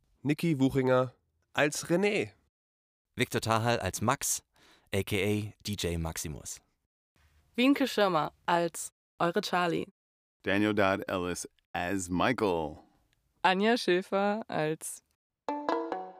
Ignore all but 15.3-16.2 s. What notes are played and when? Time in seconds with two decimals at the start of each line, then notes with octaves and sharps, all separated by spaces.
15.48 D4
15.69 E4 A#4
15.92 F#3